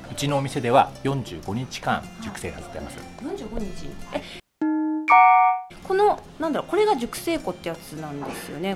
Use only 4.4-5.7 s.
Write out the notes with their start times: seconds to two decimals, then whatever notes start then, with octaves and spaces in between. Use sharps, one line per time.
4.61 D#4
5.08 F#5 A#5 D6 C#7 D7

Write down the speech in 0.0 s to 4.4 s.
うちのお店では45日間熟成させてます。45日？え